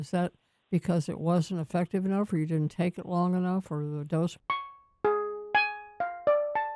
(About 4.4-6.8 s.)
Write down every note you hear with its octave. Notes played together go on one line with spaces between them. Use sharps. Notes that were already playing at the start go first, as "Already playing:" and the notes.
C#6
G#4
G#5
F5
D5
A5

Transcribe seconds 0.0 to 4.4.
Is that because it wasn't effective enough, or you didn't take it long enough, or the dose